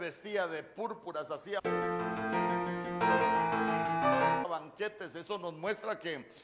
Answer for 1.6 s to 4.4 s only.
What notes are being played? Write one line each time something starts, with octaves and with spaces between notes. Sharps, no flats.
F3 A4
F3
A2
A2
F3 A#4
F3
F3
F3
A2 A#4
C5
A2 A#4
E3
A2
E3
E3
C3 D5
C5
E3 A#4